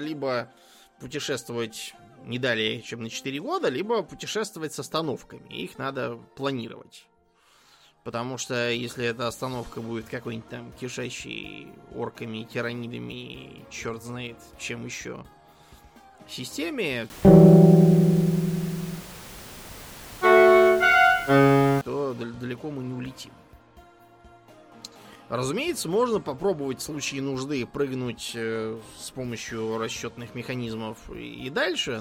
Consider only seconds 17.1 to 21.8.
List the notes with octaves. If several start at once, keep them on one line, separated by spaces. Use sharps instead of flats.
E3 F#3 G3
A3 F#4
F5 F#5
C#3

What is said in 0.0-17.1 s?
либо путешествовать не далее, чем на 4 года, либо путешествовать с остановками. Их надо планировать. Потому что если эта остановка будет какой-нибудь там кишащий орками, тиранидами, черт знает чем еще системе,